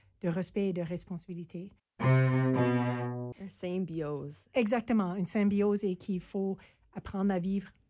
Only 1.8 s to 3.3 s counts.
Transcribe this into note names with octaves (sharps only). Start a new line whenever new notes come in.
C3
B2